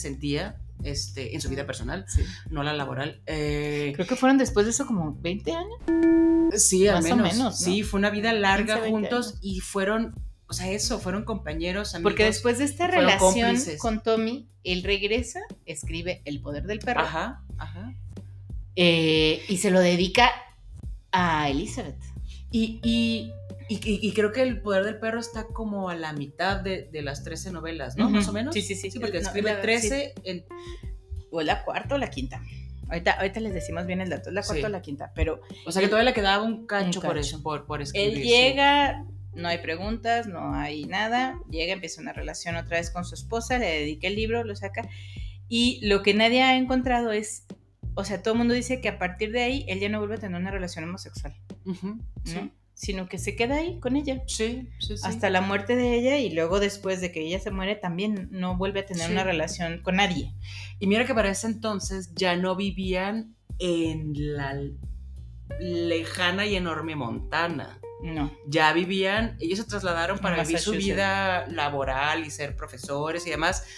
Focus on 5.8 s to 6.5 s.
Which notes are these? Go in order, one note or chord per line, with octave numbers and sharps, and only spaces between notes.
E4
E4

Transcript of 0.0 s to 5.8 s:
sentía este, en su vida personal, no la laboral. Eh, Creo que fueron después de eso como 20 años.